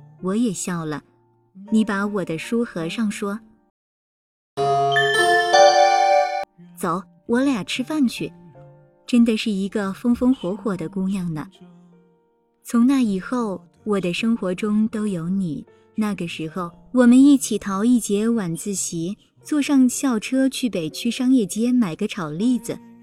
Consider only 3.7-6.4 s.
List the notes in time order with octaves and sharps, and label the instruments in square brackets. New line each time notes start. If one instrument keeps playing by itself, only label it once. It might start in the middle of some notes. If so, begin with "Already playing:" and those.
[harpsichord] C#3
[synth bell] A6 G7
[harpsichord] F4 A4
[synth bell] D5 F#5 G5